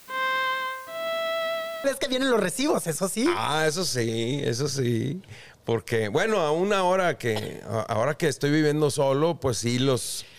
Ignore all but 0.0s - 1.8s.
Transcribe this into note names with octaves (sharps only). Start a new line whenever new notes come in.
C5
E5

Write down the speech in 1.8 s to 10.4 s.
vez que vienen los recibos, eso sí. Ah, eso sí, eso sí. Porque, bueno, a una hora que, ahora que estoy viviendo solo, pues sí, los,